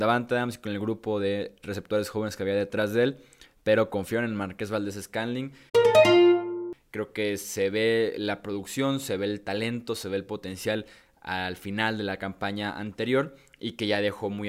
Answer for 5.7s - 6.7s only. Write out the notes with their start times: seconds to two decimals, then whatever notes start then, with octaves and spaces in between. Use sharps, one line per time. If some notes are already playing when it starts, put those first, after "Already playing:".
5.75 A#4
5.85 A4
5.95 D#5
6.05 F4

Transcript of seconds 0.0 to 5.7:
Davante Adams y con el grupo de receptores jóvenes que había detrás de él. Pero confiaron en Marqués Valdés Scanling